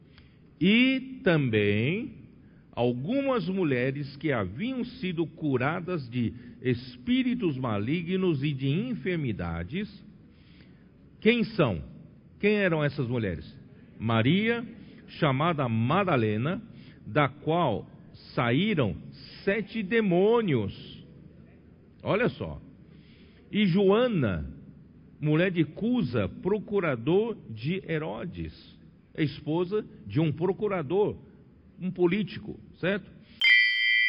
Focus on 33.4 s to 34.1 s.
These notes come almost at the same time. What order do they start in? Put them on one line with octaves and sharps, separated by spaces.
G7 C7 D7 B6